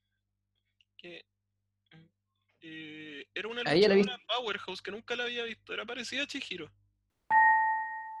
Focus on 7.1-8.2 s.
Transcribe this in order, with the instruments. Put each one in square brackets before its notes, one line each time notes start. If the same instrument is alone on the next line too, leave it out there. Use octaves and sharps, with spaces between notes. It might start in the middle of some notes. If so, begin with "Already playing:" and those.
[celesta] A5 A#6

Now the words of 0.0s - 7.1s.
Que eh, era una luchadora powerhouse que nunca la había visto. Era parecida a Chihiro.